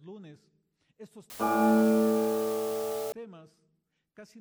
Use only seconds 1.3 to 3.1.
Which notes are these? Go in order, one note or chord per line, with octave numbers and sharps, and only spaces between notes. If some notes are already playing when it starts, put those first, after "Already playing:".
A2 D5 G#5